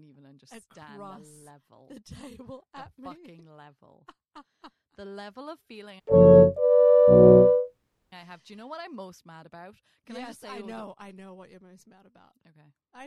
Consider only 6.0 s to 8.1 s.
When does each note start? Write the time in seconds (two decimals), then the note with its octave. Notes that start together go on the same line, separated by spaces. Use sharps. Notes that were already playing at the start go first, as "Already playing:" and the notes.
6.10 F#1 F#2 F3 A4 C#5
6.58 B4 D5
7.06 B1 B2 F#3